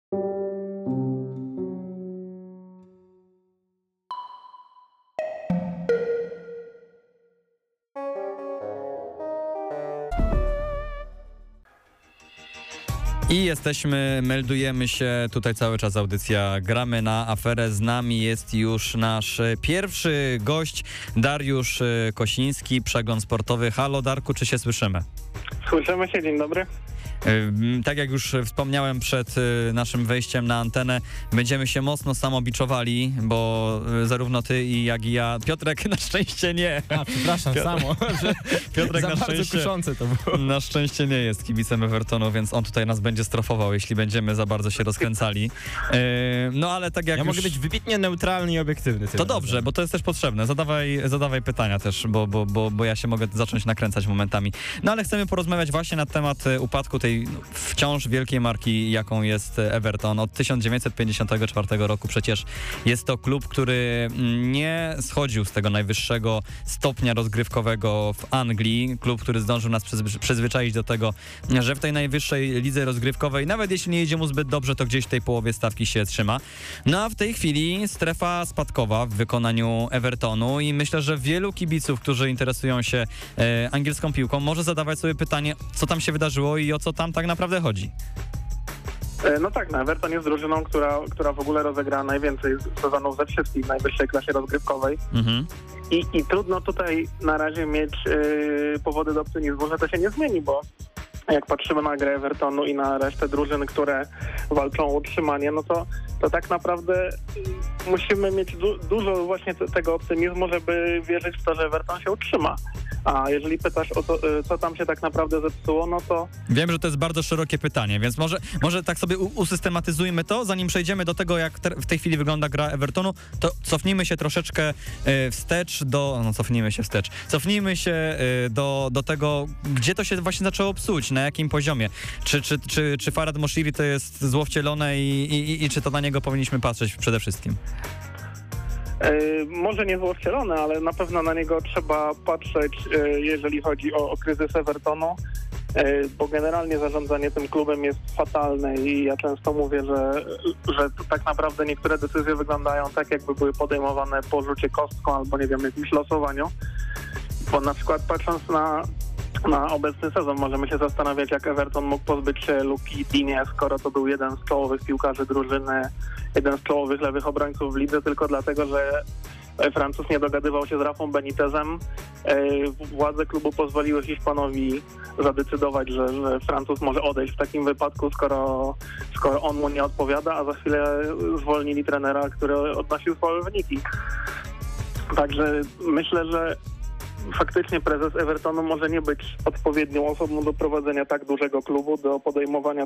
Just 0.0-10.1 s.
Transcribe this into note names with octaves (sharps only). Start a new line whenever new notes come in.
G3
C3
F#3
B5
D#5
F3
A#4
C#4
G3
C#4
G#2
C#3
E2
D#4
G4
D3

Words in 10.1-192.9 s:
I jesteśmy, meldujemy się, tutaj cały czas audycja Gramy na aferę. Z nami jest już nasz pierwszy gość, Dariusz e, Kosiński, Przegląd Sportowy. Halo Darku, czy się słyszymy? Słyszymy się, dzień dobry. Tak jak już wspomniałem przed y, naszym wejściem na antenę, będziemy się mocno samobiczowali, bo y, zarówno ty i jak i ja, Piotrek na szczęście nie. A, przepraszam, Piotr- samo, Piotrek za na bardzo szczęście, to było. na szczęście nie jest kibicem Evertonu, więc on tutaj nas będzie strofował, jeśli będziemy za bardzo się rozkręcali. Yy, No ale tak jak Ja już... mogę być wybitnie neutralny i obiektywny. To dobrze, razem. bo to jest też potrzebne. Zadawaj, zadawaj pytania też, bo, bo, bo, bo ja się mogę zacząć nakręcać momentami. No ale chcemy porozmawiać właśnie na temat e, upadku tej no, wciąż wielkiej marki, jaką jest e, Everton. Od 1954 roku przecież jest to klub, który mm, nie schodził z tego najwyższego stopnia rozgrywkowego w Anglii. Klub, który zdążył nas przyzwy- przyzwyczaić do tego, że w tej najwyższej lidze rozgrywkowej, nawet jeśli nie idzie mu zbyt dobrze, to gdzieś w tej połowie stawki się trzyma. No a w tej chwili strefa spadkowa w wykonaniu Evertonu i myślę, że wielu kibiców, którzy interesują się e, angielską piłką, może zadawać sobie pytanie, co tam się wydarzyło i o co tam tak naprawdę chodzi. E, No tak, no Everton jest drużyną, która, która w ogóle rozegra najwięcej sezonów ze wszystkich w najwyższej klasie rozgrywkowej Mhm. i, i trudno tutaj na razie mieć e, powody do optymizmu, że to się nie zmieni, bo jak patrzymy na grę Evertonu i na resztę drużyn, które walczą o utrzymanie, no to, to tak naprawdę y, musimy mieć du dużo właśnie te- tego optymizmu, żeby wierzyć w to, że Everton się utrzyma. A jeżeli pytasz o to, y, co tam się tak naprawdę zepsuło, no to Wiem, że to jest bardzo szerokie pytanie, więc może, może tak sobie usystematyzujmy to, zanim przejdziemy do tego, jak te, w tej chwili wygląda gra Evertonu, to cofnijmy się troszeczkę e, wstecz do... No, cofnijmy się wstecz. Cofnijmy się e, do, do tego, gdzie to się właśnie zaczęło psuć, na jakim poziomie. Czy, czy, czy, czy Farad Moshiri to jest zło wcielone i, i, i czy to na niego powinniśmy patrzeć przede wszystkim? E, może nie było wcielone, ale na pewno na niego trzeba patrzeć, e, jeżeli chodzi o, o kryzys Evertonu, e, bo generalnie zarządzanie tym klubem jest fatalne i ja często mówię, że, że tak naprawdę niektóre decyzje wyglądają tak, jakby były podejmowane po rzucie kostką albo nie wiem, jakimś losowaniu. Bo na przykład patrząc na na obecny sezon. Możemy się zastanawiać, jak Everton mógł pozbyć się Luki Dinie, skoro to był jeden z czołowych piłkarzy drużyny, jeden z czołowych lewych obrońców w lidze, tylko dlatego, że Francuz nie dogadywał się z Rafą Benitezem. E, Władze klubu pozwoliły Hiszpanowi zadecydować, że, że Francuz może odejść w takim wypadku, skoro, skoro on mu nie odpowiada, a za chwilę zwolnili trenera, który odnosił słabe wyniki. Także myślę, że faktycznie prezes Evertonu może nie być odpowiednią osobą do prowadzenia tak dużego klubu, do podejmowania